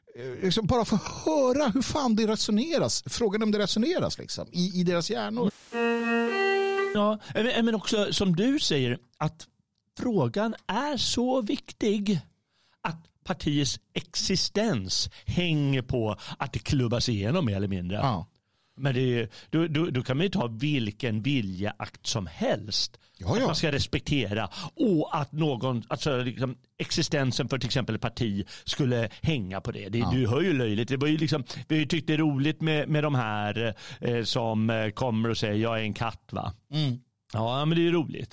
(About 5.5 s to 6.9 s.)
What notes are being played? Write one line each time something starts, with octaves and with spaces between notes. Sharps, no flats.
A#3
A#3
G4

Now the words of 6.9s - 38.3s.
Ja, men också som du säger, att frågan är så viktig att partiets existens hänger på att det klubbas igenom mer eller mindre. Ja. Men det, då, då, då kan man ju ta vilken viljeakt som helst. Ja, Att ja. man ska respektera och att någon, alltså liksom, existensen för till exempel ett parti skulle hänga på det. det Du hör ju löjligt. Det var ju liksom, vi har ju tyckt det är roligt med, med de här eh, som eh, kommer och säger jag är en katt va. Mm. Ja men det är ju roligt.